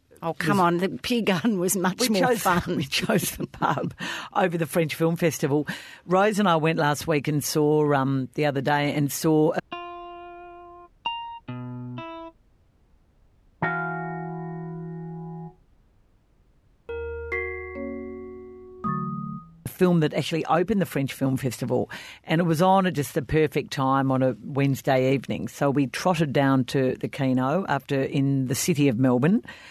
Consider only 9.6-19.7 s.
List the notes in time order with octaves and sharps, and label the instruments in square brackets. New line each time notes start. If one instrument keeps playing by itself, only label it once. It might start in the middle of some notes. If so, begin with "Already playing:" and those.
[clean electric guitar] F4
A#5
B2
E4
E3 F#4 F5
[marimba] D#2 [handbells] A#4
[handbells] F#4 [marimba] A#4 [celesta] B6 C7
[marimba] A#3 C#4 C#5
[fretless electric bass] D3 F#3 A3 [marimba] E3 C#6 A6 [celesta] D#6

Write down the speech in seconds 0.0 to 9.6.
Oh, come on. The Pier Gun was much more chose, fun. We chose the pub over the French Film Festival. Rose and I went last week and saw um, the other day and saw a